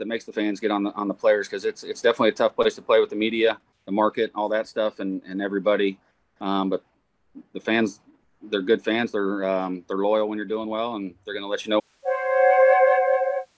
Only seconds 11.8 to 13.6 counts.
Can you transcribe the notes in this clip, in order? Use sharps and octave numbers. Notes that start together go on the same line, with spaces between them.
C5 C#5 F#5